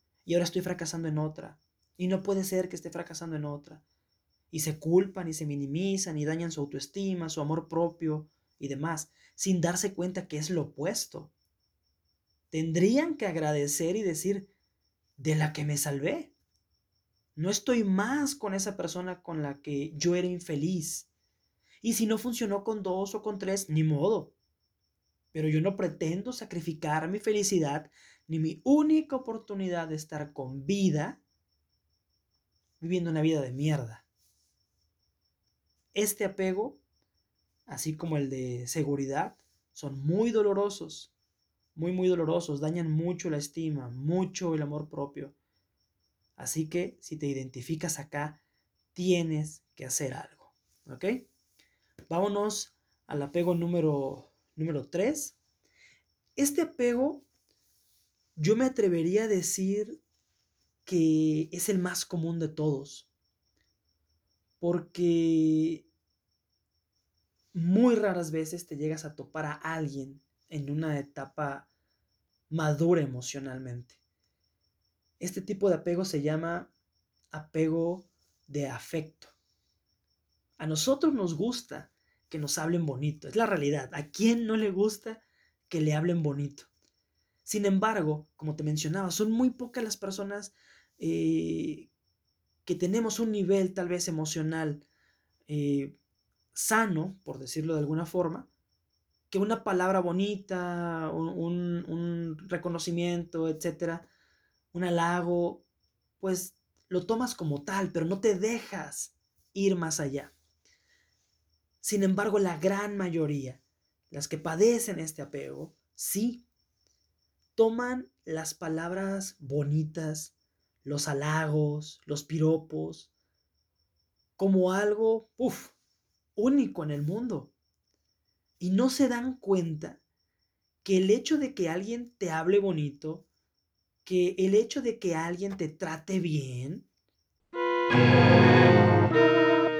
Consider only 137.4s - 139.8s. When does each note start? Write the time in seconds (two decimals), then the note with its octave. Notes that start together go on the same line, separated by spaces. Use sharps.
137.54 F4 B4
137.90 G#2 B2 D#3 F3 B3 G#5
138.40 F#4
139.11 D#4 E4 A#4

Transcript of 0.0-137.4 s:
y ahora estoy fracasando en otra. Y no puede ser que esté fracasando en otra. Y se culpan y se minimizan y dañan su autoestima, su amor propio y demás, sin darse cuenta que es lo opuesto. Tendrían que agradecer y decir, de la que me salvé. No estoy más con esa persona con la que yo era infeliz. Y si no funcionó con dos o con tres, ni modo. Pero yo no pretendo sacrificar mi felicidad ni mi única oportunidad de estar con vida viviendo una vida de mierda. Este apego, así como el de seguridad, son muy dolorosos, muy, muy dolorosos, dañan mucho la estima, mucho el amor propio. Así que si te identificas acá, tienes que hacer algo. ¿Ok? Vámonos al apego número, número 3. Este apego, yo me atrevería a decir que es el más común de todos. Porque muy raras veces te llegas a topar a alguien en una etapa madura emocionalmente. Este tipo de apego se llama apego de afecto. A nosotros nos gusta que nos hablen bonito, es la realidad. ¿A quién no le gusta que le hablen bonito? Sin embargo, como te mencionaba, son muy pocas las personas eh, que tenemos un nivel tal vez emocional eh, sano, por decirlo de alguna forma, que una palabra bonita, un, un reconocimiento, etcétera, un halago, pues lo tomas como tal, pero no te dejas ir más allá. Sin embargo, la gran mayoría, las que padecen este apego, sí, toman las palabras bonitas, los halagos, los piropos, como algo, uff, único en el mundo. Y no se dan cuenta que el hecho de que alguien te hable bonito, que el hecho de que alguien te trate bien